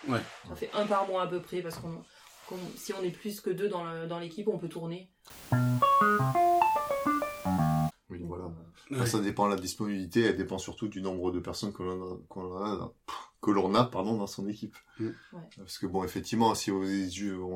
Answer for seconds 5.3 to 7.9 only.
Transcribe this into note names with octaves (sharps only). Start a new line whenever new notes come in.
B2
C#5
G#3
C3
F4
A5
D5
C#5
D4
D5
F#2
D#2